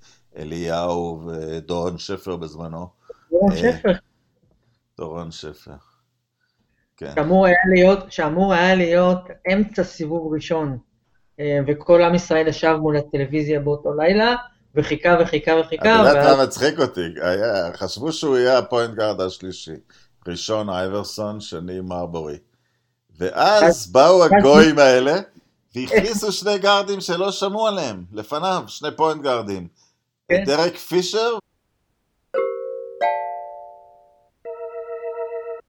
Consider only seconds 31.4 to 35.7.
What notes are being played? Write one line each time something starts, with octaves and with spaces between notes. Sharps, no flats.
G4 A#4 C5
D5 F5 G5 A5
A#4 E5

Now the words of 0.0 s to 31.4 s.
ואליהו ודורון שפר בזמנו. דורון שפר. דורון שפר. כן. שאמור היה להיות, שאמור היה להיות אמצע סיבוב ראשון. אה, וכל עם ישראל ישב מול הטלוויזיה באותו לילה, וחיכה וחיכה וחיכה. את יודעת מה מצחיק אותי? היה, חשבו שהוא יהיה הפוינט גארד השלישי. ראשון אייברסון, שני מרבורי. ואז באו הגויים האלה, והכניסו שני גארדים שלא שמעו עליהם, לפניו, שני פוינט גארדים. כן. דרק פישר